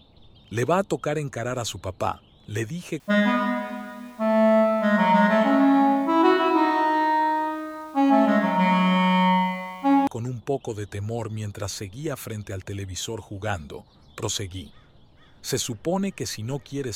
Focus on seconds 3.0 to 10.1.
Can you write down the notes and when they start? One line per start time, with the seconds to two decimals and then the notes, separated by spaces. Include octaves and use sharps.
3.09 G#3
3.25 B3
4.20 A3
4.82 G#3
4.97 F#3
5.13 G#3
5.29 A3
5.44 C#4
6.07 E4
6.23 F#4
6.38 E4
6.54 D#4
7.96 C#4
8.11 A3
8.27 G#3
8.43 F#3
8.58 F#3
9.84 C#4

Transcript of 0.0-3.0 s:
Le va a tocar encarar a su papá, le dije